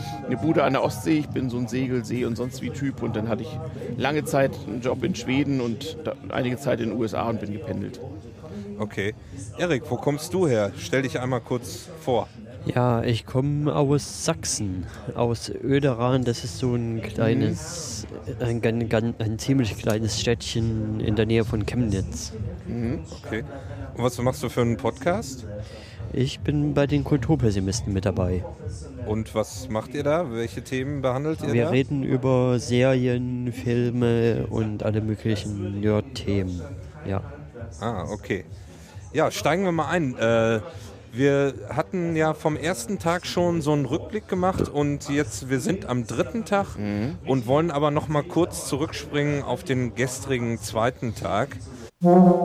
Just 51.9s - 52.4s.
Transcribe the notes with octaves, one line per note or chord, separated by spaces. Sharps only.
F3
F#3
F3